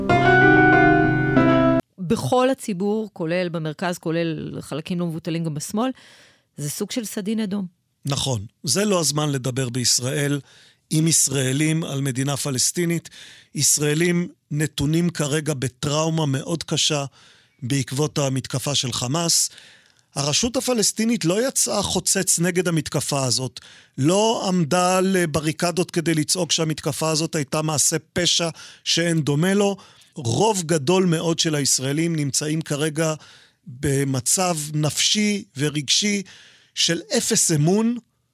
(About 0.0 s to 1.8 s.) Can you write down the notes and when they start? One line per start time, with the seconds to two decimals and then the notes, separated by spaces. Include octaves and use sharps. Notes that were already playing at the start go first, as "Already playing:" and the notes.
Already playing: G3 C4
0.09 C3 F4
0.25 F#4
0.40 D#3 G4
0.56 F#4
0.73 D#3 F4
1.04 C3
1.36 C4 E4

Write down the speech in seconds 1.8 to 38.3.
בכל הציבור, כולל במרכז, כולל חלקים לא מבוטלים גם בשמאל, זה סוג של סדין אדום. נכון, זה לא הזמן לדבר בישראל עם ישראלים על מדינה פלסטינית. ישראלים נתונים כרגע בטראומה מאוד קשה בעקבות המתקפה של חמאס. הרשות הפלסטינית לא יצאה חוצץ נגד המתקפה הזאת, לא עמדה על בריקדות כדי לצעוק שהמתקפה הזאת הייתה מעשה פשע שאין דומה לו. רוב גדול מאוד של הישראלים נמצאים כרגע במצב נפשי ורגשי של אפס אמון